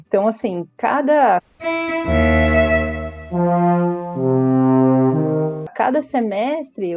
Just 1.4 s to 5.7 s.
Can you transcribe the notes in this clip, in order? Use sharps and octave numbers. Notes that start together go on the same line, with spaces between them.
E4
D#2 E5
F3
C3
D#3